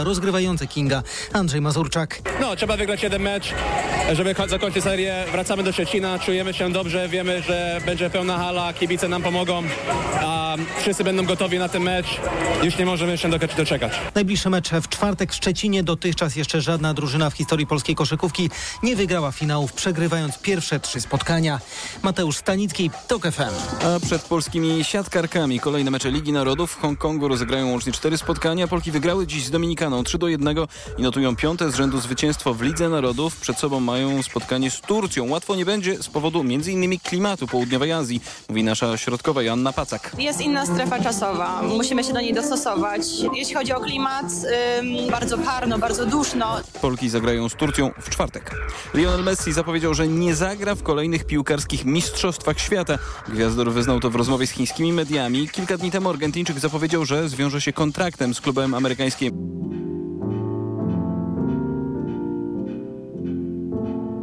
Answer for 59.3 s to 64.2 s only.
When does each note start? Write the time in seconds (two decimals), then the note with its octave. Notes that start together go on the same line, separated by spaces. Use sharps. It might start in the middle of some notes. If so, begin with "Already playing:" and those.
Already playing: F2 E3 G3
59.59 E2 E3 G3 D4 F4
60.18 A2 G3 D4 F4
60.78 F2 E3 A3 E4
61.36 D2 C3 G3 A#3
61.95 A#2 F3 A#3 D4
62.55 C3 G3 C4 E4
63.13 F2 C3 F3 A3
63.72 C2 A#2 A3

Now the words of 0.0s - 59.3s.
rozgrywający Kinga Andrzej Mazurczak. No, trzeba wygrać jeden mecz, żeby zakończyć serię. Wracamy do Szczecina, czujemy się dobrze, wiemy, że będzie pełna hala, kibice nam pomogą, a wszyscy będą gotowi na ten mecz. Już nie możemy się doczekać. Najbliższy mecz w czwartek w Szczecinie. Dotychczas jeszcze żadna drużyna w historii polskiej koszykówki nie wygrała finałów, przegrywając pierwsze trzy spotkania. Mateusz Stanicki, TOK FM. A przed polskimi siatkarkami kolejne mecze Ligi Narodów. W Hongkongu rozegrają łącznie cztery spotkania. Polki wygrały dziś z Dominikaną 3 do 1 i notują piąte z rzędu zwycięstwo w Lidze Narodów. Przed sobą mają spotkanie z Turcją. Łatwo nie będzie z powodu m.in. klimatu południowej Azji, mówi nasza środkowa Joanna Pacak. Jest inna strefa czasowa. Musimy się do niej dostosować. Jeśli chodzi o klimat, ym, bardzo parno, bardzo duszno. Polki zagrają z Turcją w czwartek. Lionel Messi zapowiedział, że nie zagra w kolejnych piłkarskich mistrzostwach świata. Gwiazdor wyznał to w rozmowie z chińskimi mediami. Kilka dni temu Argentyńczyk zapowiedział, że zwiąże się kontraktem z klubem amerykańskiej